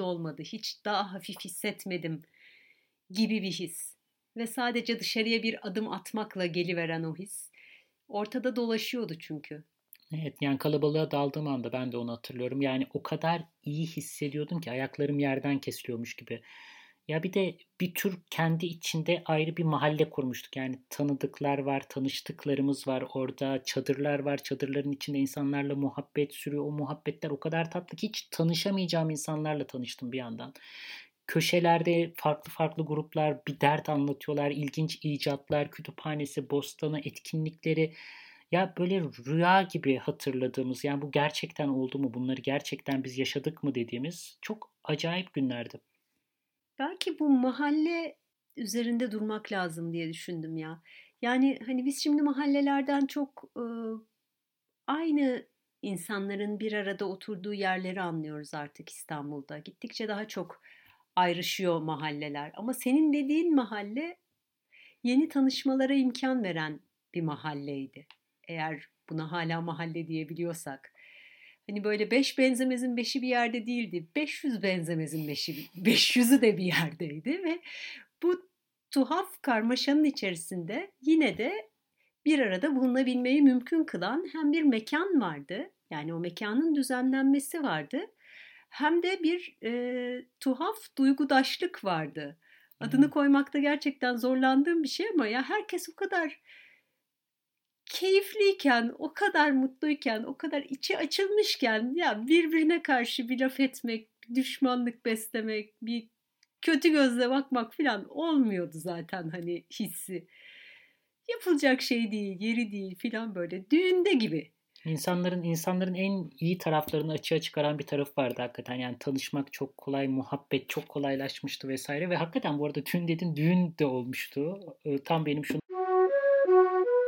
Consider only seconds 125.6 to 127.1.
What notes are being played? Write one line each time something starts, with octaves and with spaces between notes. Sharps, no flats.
F#4
C#5
F#4
B4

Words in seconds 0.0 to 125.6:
dolmadı. Hiç daha hafif hissetmedim gibi bir his. Ve sadece dışarıya bir adım atmakla geliveren o his. Ortada dolaşıyordu çünkü. Evet yani kalabalığa daldığım anda ben de onu hatırlıyorum. Yani o kadar iyi hissediyordum ki ayaklarım yerden kesiliyormuş gibi. Ya bir de bir tür kendi içinde ayrı bir mahalle kurmuştuk. Yani tanıdıklar var, tanıştıklarımız var orada, çadırlar var. Çadırların içinde insanlarla muhabbet sürüyor. O muhabbetler o kadar tatlı ki hiç tanışamayacağım insanlarla tanıştım bir yandan. Köşelerde farklı farklı gruplar bir dert anlatıyorlar. ilginç icatlar, kütüphanesi, bostanı, etkinlikleri. Ya böyle rüya gibi hatırladığımız yani bu gerçekten oldu mu bunları gerçekten biz yaşadık mı dediğimiz çok acayip günlerdi. Belki bu mahalle üzerinde durmak lazım diye düşündüm ya. Yani hani biz şimdi mahallelerden çok e, aynı insanların bir arada oturduğu yerleri anlıyoruz artık İstanbul'da. Gittikçe daha çok ayrışıyor mahalleler. Ama senin dediğin mahalle yeni tanışmalara imkan veren bir mahalleydi. Eğer buna hala mahalle diyebiliyorsak. Hani böyle beş benzemezin beşi bir yerde değildi. 500 benzemezin beşi, 500'ü de bir yerdeydi ve bu tuhaf karmaşanın içerisinde yine de bir arada bulunabilmeyi mümkün kılan hem bir mekan vardı. Yani o mekanın düzenlenmesi vardı. Hem de bir e, tuhaf duygudaşlık vardı. Adını koymakta gerçekten zorlandığım bir şey ama ya herkes o kadar keyifliyken, o kadar mutluyken, o kadar içi açılmışken ya birbirine karşı bir laf etmek, düşmanlık beslemek, bir kötü gözle bakmak falan olmuyordu zaten hani hissi. Yapılacak şey değil, yeri değil filan böyle düğünde gibi. İnsanların insanların en iyi taraflarını açığa çıkaran bir taraf vardı hakikaten. Yani tanışmak çok kolay, muhabbet çok kolaylaşmıştı vesaire ve hakikaten bu arada düğün dedin düğün de olmuştu. Tam benim şu